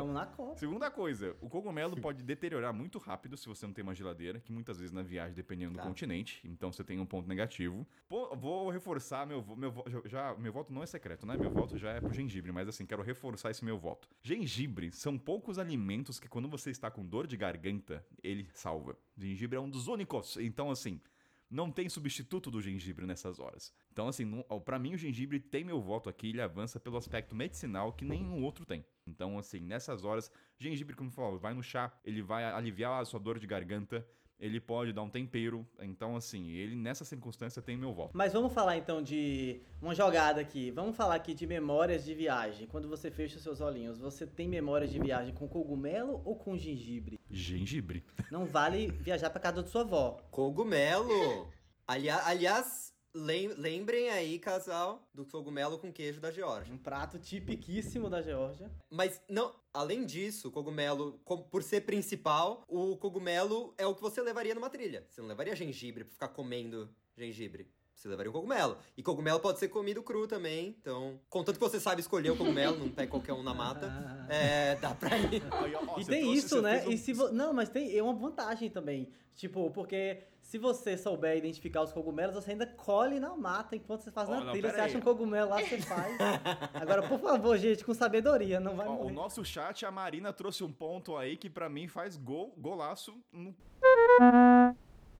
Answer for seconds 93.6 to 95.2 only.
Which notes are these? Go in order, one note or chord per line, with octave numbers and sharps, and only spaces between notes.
C5
A#4
B4
B3
B3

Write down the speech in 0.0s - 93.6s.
Estamos na Copa. Segunda coisa, o cogumelo pode deteriorar muito rápido se você não tem uma geladeira, que muitas vezes na viagem, dependendo Tá. do continente, então você tem um ponto negativo. Pô, vou reforçar meu, meu, já, meu voto não é secreto, né? Meu voto já é pro gengibre, mas assim, quero reforçar esse meu voto. Gengibre são poucos alimentos que quando você está com dor de garganta, ele salva. Gengibre é um dos únicos, então assim, não tem substituto do gengibre nessas horas. Então, assim, pra mim o gengibre tem meu voto aqui, ele avança pelo aspecto medicinal que nenhum outro tem. Então, assim, nessas horas, gengibre, como eu falou, vai no chá, ele vai aliviar a sua dor de garganta, ele pode dar um tempero. Então, assim, ele nessa circunstância tem meu voto. Mas vamos falar então de uma jogada aqui. Vamos falar aqui de memórias de viagem. Quando você fecha os seus olhinhos, você tem memórias de viagem com cogumelo ou com gengibre? Gengibre. Não vale viajar pra casa da sua avó. Cogumelo! Aliás, lem- lembrem aí, casal, do cogumelo com queijo da Geórgia. Um prato tipiquíssimo da Geórgia. Mas não, além disso, o cogumelo, por ser principal, o cogumelo é o que você levaria numa trilha. Você não levaria gengibre pra ficar comendo gengibre. Você levaria um cogumelo. E cogumelo pode ser comido cru também. Então, contanto que você sabe escolher o cogumelo, não pega qualquer um na mata, é, dá pra ir. E tem trouxe- isso, né? um- E se vo- Não, mas tem é uma vantagem também. Tipo, porque se você souber identificar os cogumelos, você ainda colhe na mata enquanto você faz Ó, na não, trilha. Você aí. acha um cogumelo lá, você faz. Agora, por favor, gente, com sabedoria, não vai Ó, o morrer. nosso chat, a Marina trouxe um ponto aí que pra mim faz gol, golaço no-